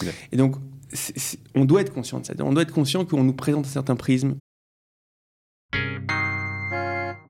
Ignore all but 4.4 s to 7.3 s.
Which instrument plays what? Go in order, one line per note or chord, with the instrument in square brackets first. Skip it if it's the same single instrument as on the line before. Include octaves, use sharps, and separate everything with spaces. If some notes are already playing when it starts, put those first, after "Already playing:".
[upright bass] G2 C3 [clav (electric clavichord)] C#4 G#4 A#4
[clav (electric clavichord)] D#3 F#3 D#4 [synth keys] C7
[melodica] C#4 F4